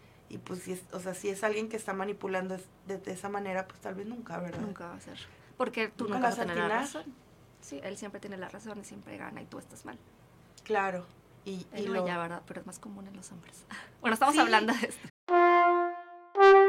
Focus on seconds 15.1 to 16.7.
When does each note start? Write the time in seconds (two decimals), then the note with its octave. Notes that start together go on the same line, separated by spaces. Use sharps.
15.31 F4
16.38 G4